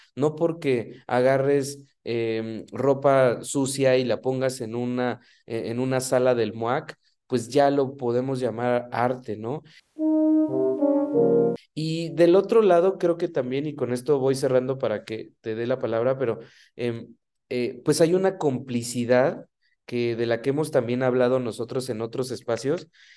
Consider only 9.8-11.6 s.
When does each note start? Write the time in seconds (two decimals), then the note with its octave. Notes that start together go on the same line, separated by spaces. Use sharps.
10.00 D#4
10.49 C3
10.79 C#4 D4
11.15 C#3 F3 G3 A#3 A#4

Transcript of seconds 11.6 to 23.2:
Y del otro lado, creo que también, y con esto voy cerrando para que te dé la palabra, pero em, eh, pues hay una complicidad que de la que hemos también hablado nosotros en otros espacios,